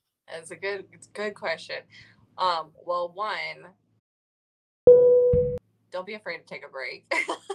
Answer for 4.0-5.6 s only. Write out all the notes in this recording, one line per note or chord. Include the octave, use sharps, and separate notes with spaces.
B4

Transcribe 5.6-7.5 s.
don't be afraid to take a break.